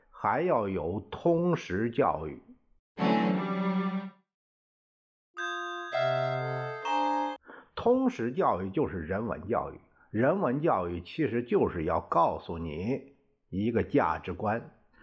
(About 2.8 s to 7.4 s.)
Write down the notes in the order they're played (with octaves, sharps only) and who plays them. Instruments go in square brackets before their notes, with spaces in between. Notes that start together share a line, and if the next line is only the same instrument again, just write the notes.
[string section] D3 E3 F#3 A3 C4 C#4
F#3 G3
[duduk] F4 [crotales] D#6 G6 G#6
[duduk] C3 [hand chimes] D#5 F#5 F6 [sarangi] E5 [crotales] C7
[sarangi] A4
[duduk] D4 [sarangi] C5 [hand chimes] G#5 A#5 [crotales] C#6 E7 G7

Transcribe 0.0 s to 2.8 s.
还要有通识教育，